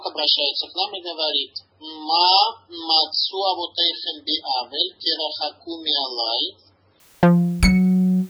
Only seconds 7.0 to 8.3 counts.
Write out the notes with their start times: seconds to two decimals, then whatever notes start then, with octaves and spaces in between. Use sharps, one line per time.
7.23 F3
7.63 F#3 C#7